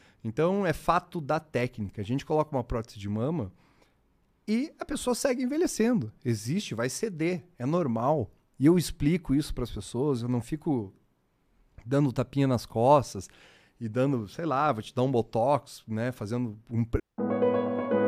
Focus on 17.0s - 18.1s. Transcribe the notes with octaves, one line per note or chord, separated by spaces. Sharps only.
A2 G#3 B3
C#5
B4
C#5
C#5
C#5
A2 G#3 B3 B4